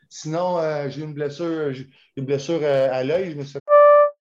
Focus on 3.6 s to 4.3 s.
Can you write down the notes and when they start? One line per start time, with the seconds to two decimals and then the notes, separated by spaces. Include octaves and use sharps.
3.70 D5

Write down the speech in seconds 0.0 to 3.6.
Sinon, euh, j'ai eu une blessure, j'ai une blessure euh, à l'œil, je me suis